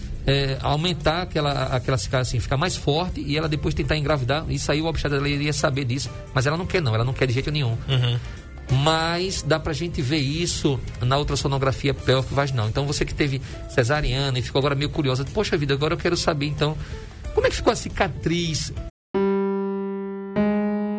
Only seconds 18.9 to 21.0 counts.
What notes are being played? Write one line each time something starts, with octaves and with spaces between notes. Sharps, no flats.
G3
G#3